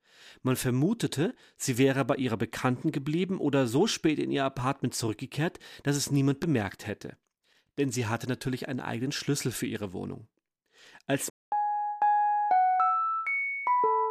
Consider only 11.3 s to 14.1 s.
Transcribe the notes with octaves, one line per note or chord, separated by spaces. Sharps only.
G#5
G#5
F#5
E6
C#7
B5
A4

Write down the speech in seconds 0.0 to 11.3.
Man vermutete, sie wäre bei ihrer Bekannten geblieben oder so spät in ihr Apartment zurückgekehrt, dass es niemand bemerkt hätte denn sie hatte natürlich einen eigenen Schlüssel für ihre Wohnung. Als